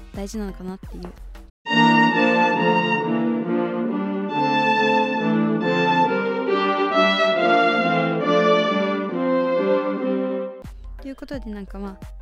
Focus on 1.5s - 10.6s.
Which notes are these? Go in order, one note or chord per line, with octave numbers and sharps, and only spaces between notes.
E3 A#3 D4 A#5
F3 A#3 D4 A5
D3 F3 A3 A#5
E3 A#3 D4
F3 A#3 D4
G3 D4
D3 A3 C4 A5
D3 A3 C4
E3 A3 D4
D3 F3 C4 A5
G3 C4 A#4
G3 D4 G4
G3 D4 E5
F3 A#3 D4 F5
E3 A3 C4
F3 A3 D4 D5
G3 D4
F3 C4 C5
G3 D4
G3 C4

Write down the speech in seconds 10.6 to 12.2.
ということでなんかまあ